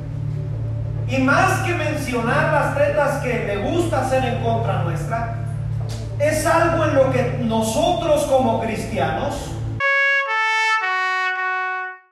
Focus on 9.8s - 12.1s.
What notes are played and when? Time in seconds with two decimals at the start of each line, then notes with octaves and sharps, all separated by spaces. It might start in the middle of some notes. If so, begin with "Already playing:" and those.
Already playing: C#5
10.28 A4
10.83 F#4
11.37 F#4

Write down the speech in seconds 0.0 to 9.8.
Y más que mencionar las tretas que le gusta hacer en contra nuestra, es algo en lo que nosotros como cristianos